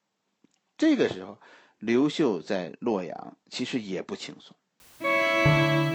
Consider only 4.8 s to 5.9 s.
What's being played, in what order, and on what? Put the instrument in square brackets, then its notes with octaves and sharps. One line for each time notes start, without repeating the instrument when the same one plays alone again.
[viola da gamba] E4 [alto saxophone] C#5
[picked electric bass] D3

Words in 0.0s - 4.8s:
这个时候，刘秀在洛阳其实也不轻松。